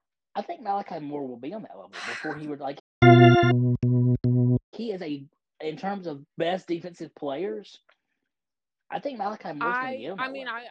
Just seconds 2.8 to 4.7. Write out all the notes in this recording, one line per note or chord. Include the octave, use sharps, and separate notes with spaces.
B2 F4 F5
B2
B2
B2